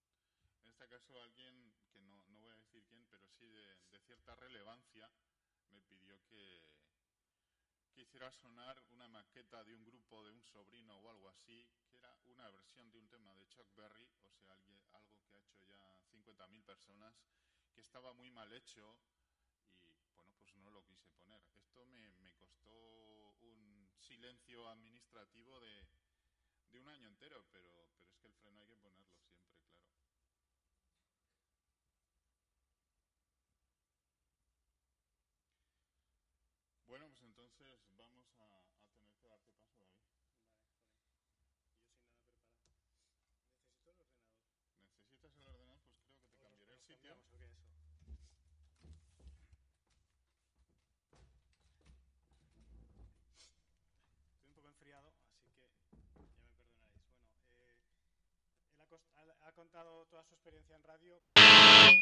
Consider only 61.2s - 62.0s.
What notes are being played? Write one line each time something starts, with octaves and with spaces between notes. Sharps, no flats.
G#2 A3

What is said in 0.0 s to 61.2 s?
En este caso alguien, que no, no voy a decir quién, pero sí de, de cierta relevancia, me pidió que, que hiciera sonar una maqueta de un grupo, de un sobrino o algo así, que era una versión de un tema de Chuck Berry, o sea, algo que ha hecho ya 50.000 personas que estaba muy mal hecho y bueno, pues no lo quise poner. Esto me, me costó un silencio administrativo de, de un año entero, pero, pero es que el freno hay que ponerlo siempre, claro. Bueno, pues entonces vamos a, a tener que darte paso, David. Vale, joder. Yo sin nada preparado. Necesito el ordenador necesitas el ordenador, pues creo que te cambiaré el sitio. eso? Estoy un poco enfriado, así que ya me perdonaréis. Bueno, eh, él ha, contado toda su experiencia en radio.